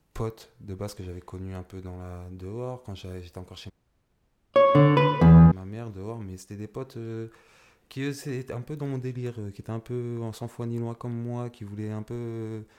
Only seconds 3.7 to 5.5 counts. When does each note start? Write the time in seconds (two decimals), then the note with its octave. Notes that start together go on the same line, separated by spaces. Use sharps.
4.56 C#5
4.75 D3
4.97 B4
5.21 E2